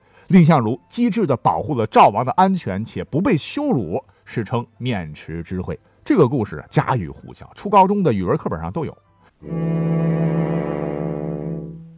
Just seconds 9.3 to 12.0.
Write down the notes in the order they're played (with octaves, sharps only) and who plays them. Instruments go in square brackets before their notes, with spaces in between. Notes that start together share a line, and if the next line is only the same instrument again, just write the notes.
[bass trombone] D2 [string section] E3